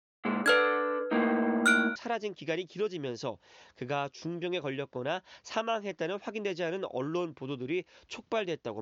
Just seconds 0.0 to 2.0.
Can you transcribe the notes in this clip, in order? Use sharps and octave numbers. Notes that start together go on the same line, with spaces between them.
A#2 G#3
D4 A4 B4 D5 F6 G#6
A2 A#3 D#4
F6 F#6 D7